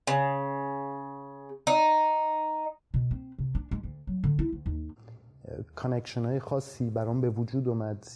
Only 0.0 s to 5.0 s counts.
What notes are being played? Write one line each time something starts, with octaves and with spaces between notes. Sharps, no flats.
C#3
D#4
B2
C4
C3
D4
G#3
D2
F#3
D3
E4
D2
D#2